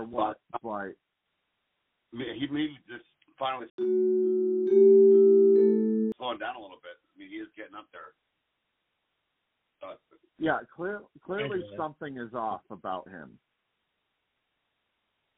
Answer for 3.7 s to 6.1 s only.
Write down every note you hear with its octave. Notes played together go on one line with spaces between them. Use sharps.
A3 F#4
E4
A3 G4
E4
A3 A4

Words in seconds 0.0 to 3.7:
what, but I mean, he maybe just finally